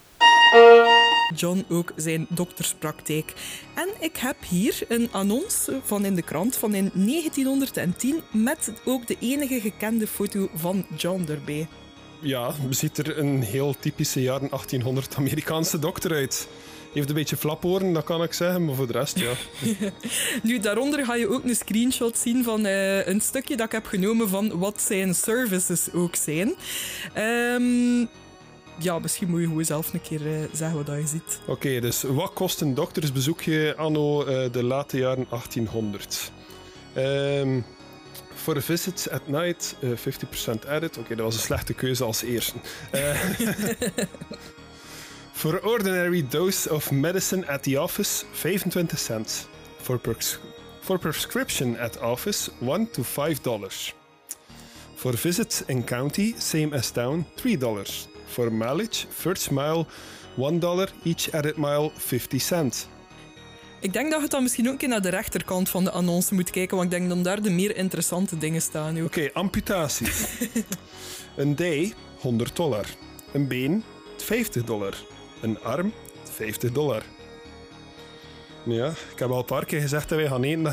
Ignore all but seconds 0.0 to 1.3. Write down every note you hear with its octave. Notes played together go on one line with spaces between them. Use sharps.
A#5
A#3 A#4
A#5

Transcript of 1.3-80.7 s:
John ook zijn dokterspraktijk. En ik heb hier een annonce van in de krant van in 1910 met ook de enige gekende foto van John erbij ja, ziet er een heel typische jaren 1800 Amerikaanse dokter uit. Heeft een beetje flaporen, dat kan ik zeggen, maar voor de rest, ja. nu, daaronder ga je ook een screenshot zien van uh, een stukje dat ik heb genomen van wat zijn services ook zijn. Um, ja, misschien moet je gewoon zelf een keer uh, zeggen wat je ziet. Oké, dus wat kost een doktersbezoekje anno uh, de late jaren 1800? Um, For a visit at night, uh, 50% added. Oké, okay, dat was een slechte keuze als eerste. Uh, for ordinary dose of medicine at the office, 25 cents. For, for prescription at office, 1 to 5 dollars. For visit in county, same as town, 3 dollars. For mileage, first mile, 1 dollar, each added mile, 50 cents. Ik denk dat je dan misschien ook naar de rechterkant van de annonce moet kijken, want ik denk dat daar de meer interessante dingen staan. Oké, okay, amputaties. een D, 100 dollar. Een been, 50 dollar. Een arm, 50 dollar. Ja, ik heb al een paar keer gezegd dat wij gaan eten dat